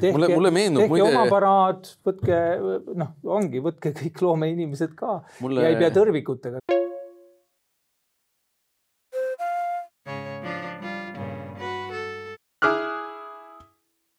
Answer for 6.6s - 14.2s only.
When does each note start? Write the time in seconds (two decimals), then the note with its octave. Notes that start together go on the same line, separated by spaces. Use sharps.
6.69 F4 C#5
9.14 C5
9.39 F5
10.07 G#2 C#3 C#5
10.42 F3 D4 F4
10.79 G3 F4
11.15 G2 A#2 C#3
11.58 F#4 B4
11.92 A4
12.62 E4 G#4 D6 F6 F#6